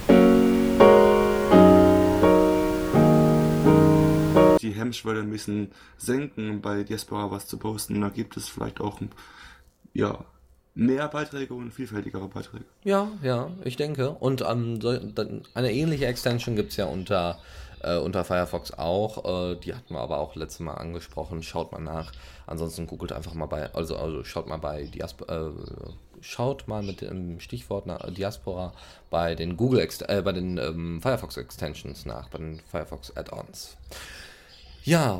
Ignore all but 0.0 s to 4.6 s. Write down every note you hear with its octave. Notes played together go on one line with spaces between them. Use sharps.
F#3 A#3 C#4
G#3 F#4 A#4 C#5
F#2 F#3 D#4 G#4
F#3 D#4 A#4 C#5
D#3 F#3 A#3 D#4 G#4
F#2 D#3 G#3 D#4 A#4
F#3 D#4 A#4 C#5